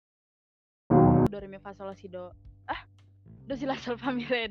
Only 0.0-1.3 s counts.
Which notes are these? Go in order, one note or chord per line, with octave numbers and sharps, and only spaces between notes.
E1 D#2 D#3 F#3